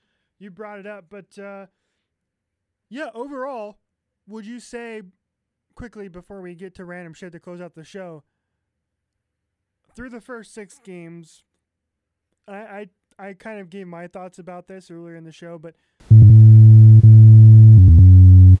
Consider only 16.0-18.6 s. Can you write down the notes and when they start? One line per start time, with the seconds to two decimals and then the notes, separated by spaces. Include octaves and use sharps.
16.11 A2
16.22 G#2
16.30 A2
17.03 A2
17.78 F#2
17.88 E2
17.98 F#2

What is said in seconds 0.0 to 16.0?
you brought it up. But uh, yeah, overall, would you say quickly before we get to random shit to close out the show? Through the first six games, I I, I kind of gave my thoughts about this earlier in the show, but